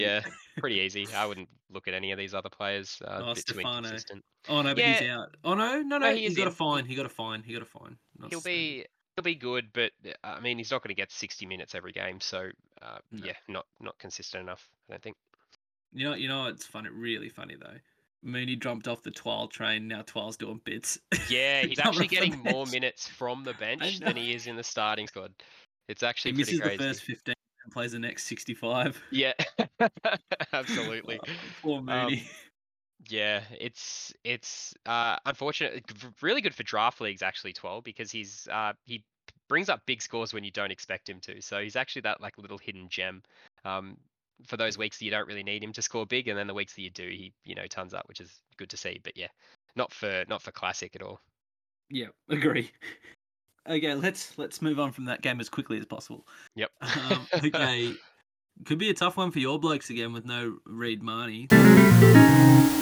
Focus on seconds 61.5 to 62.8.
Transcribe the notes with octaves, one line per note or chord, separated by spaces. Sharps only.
C3 E3 G3 A3
F#3 G#3
G3 A3
A#2 F3
G4 A4
C#4 D#4
C3 D#3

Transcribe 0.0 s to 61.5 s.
Yeah, pretty easy. I wouldn't look at any of these other players. Uh, oh, Stefano. Oh no, but yeah. he's out. Oh no, no, no. no he has got a fine. He got a fine. He got a fine. Not he'll be he'll be good, but uh, I mean, he's not going to get 60 minutes every game. So uh, no. yeah, not not consistent enough. I don't think. You know, you know, it's funny, really funny though. Mooney jumped off the Twile train. Now Twile's doing bits. Yeah, he's actually getting more minutes from the bench than he is in the starting squad. It's actually he misses the first fifteen and plays the next sixty-five. Yeah, absolutely. Oh, poor Mooney. Um, yeah, it's it's uh, unfortunate. Really good for draft leagues actually, twelve, because he's uh, he brings up big scores when you don't expect him to. So he's actually that like little hidden gem. Um, for those weeks that you don't really need him to score big, and then the weeks that you do, he you know tons up, which is good to see. But yeah, not for not for classic at all. Yeah, agree. Okay, let's let's move on from that game as quickly as possible. Yep. Um, okay, could be a tough one for your blokes again with no Reed Mahoney.